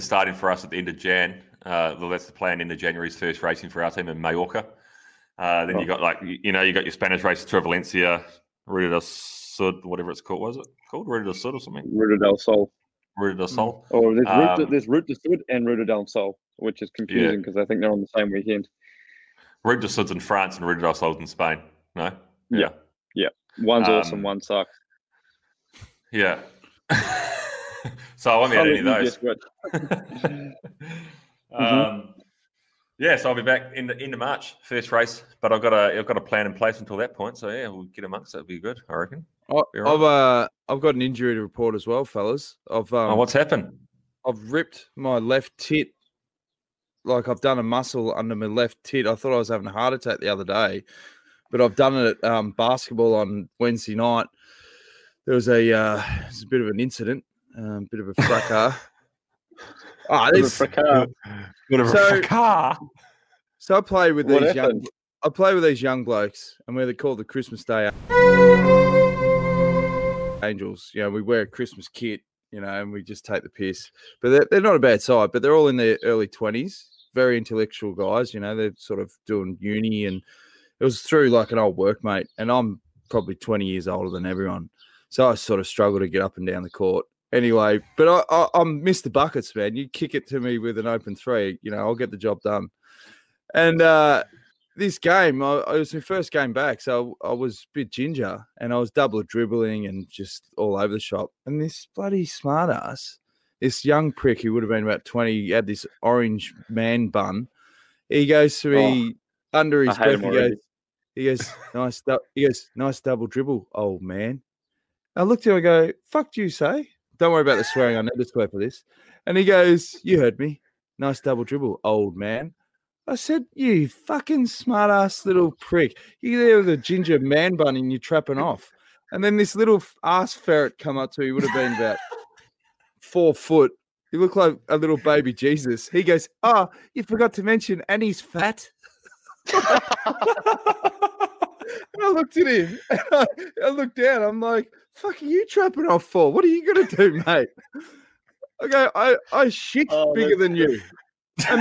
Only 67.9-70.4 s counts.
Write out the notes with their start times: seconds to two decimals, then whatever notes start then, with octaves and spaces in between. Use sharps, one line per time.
68.11 C#3 F#3 B4
68.64 C5
69.18 C3 F3 C5